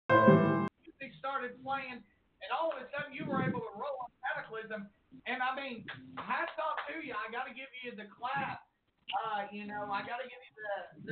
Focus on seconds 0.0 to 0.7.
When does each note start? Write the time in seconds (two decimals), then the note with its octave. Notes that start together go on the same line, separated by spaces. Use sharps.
0.09 A2 C5
0.27 E3 G3